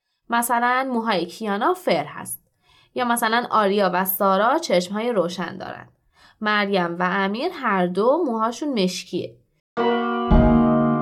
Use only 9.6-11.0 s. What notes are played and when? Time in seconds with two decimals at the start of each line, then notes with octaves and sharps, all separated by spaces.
9.77 A#3 F#4 B5
10.31 D3 G#3 A#3 D#4 D#5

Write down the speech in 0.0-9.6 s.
مثلا موهای کیانا فر هست. یا مثلا آریا و سارا چشم های روشن دارن. مریم و امیر هر دو موهاشون مشکیه.